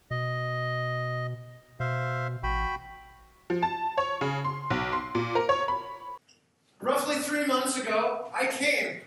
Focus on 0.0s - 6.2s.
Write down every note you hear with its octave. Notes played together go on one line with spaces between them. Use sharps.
B2 D#5
B2 C5 E5 F5
A1 F#4 G5 B5
F3
A5
C#5
C#3
C6
B1
C6
A#2
A#4
C#5
B5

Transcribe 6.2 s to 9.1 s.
Roughly three months ago, I came.